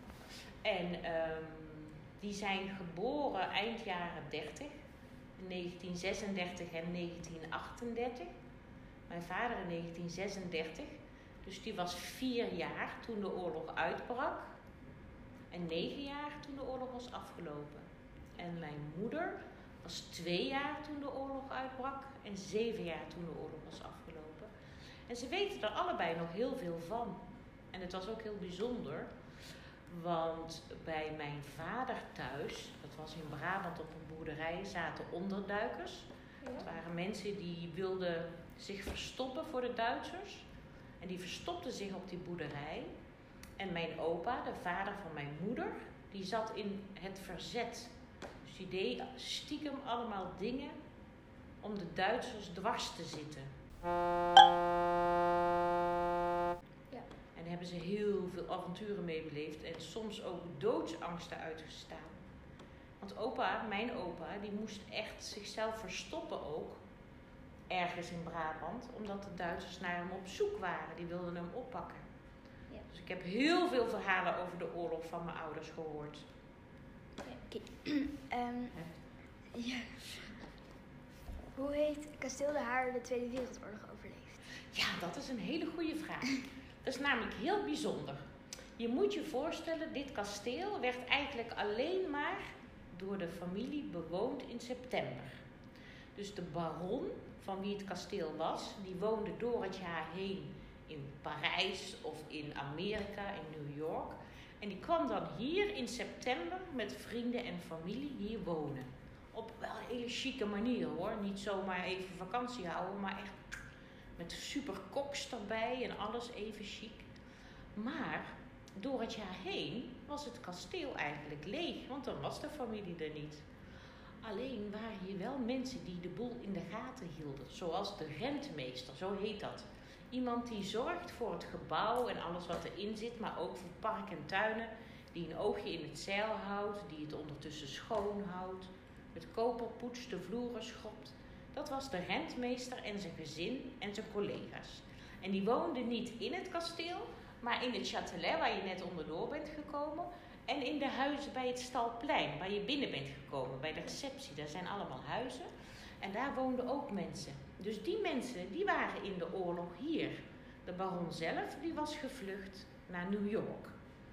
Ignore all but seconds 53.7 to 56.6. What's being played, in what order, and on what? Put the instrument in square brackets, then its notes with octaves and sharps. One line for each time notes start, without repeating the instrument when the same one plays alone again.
[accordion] F3
[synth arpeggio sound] G5 G#5